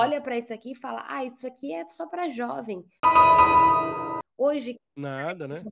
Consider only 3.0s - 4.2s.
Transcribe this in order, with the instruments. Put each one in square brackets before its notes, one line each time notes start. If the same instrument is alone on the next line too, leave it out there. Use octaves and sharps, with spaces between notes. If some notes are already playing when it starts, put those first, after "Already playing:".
[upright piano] B5 D#6
B5 D#6
B5 D#6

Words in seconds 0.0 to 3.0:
olha para isso aqui e fala: ah, isso aqui é só para jovem.